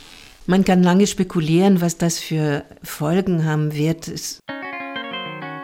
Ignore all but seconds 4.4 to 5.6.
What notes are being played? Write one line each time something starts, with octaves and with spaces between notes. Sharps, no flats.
C#4 D#4
C#4 F#4
F4
C#4
A#3 C5
C#5
F#3 C5
D#3
C#4 F#4